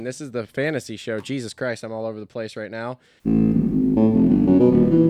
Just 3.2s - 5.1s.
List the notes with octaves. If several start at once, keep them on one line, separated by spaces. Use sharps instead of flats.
A1
D#1
G#1
A2
F1
G1
F#2
B2
D#1
E3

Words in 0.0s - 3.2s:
This is the fantasy show. Jesus Christ, I'm all over the place right now.